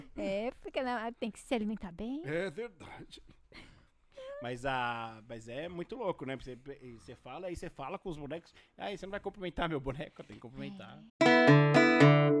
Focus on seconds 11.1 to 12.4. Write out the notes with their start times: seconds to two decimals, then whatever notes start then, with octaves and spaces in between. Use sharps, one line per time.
11.21 B3 E4
11.47 D3
11.74 B3 E4
12.00 D3